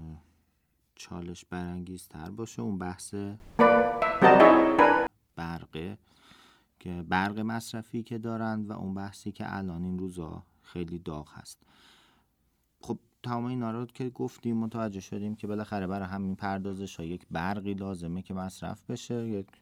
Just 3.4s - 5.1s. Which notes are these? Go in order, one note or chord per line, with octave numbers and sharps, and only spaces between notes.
A#3 B4 D5
E5
G3 C4 F#4 A#4 D#5 A5
D#4 E4 G#4 C#5 D#5 E5
D4 A#4 B4 G#5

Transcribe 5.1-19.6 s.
برقه. که برق مصرفی که دارند و اون بحثی که الان این روزا خیلی داغ هست. خب تمام اینا رو که گفتیم متوجه شدیم که بالاخره برای همین پردازش ها یک برقی لازمه که مصرف بشه یک